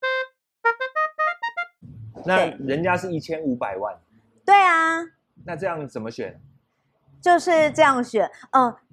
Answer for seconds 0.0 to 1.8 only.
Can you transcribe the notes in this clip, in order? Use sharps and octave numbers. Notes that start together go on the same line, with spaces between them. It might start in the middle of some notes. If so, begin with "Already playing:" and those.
C5
A#4
C5
D#5
D#5
F5
A#5
F5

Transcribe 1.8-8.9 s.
那人家是一千五百万，对啊，那这样怎么选？就是这样选，嗯。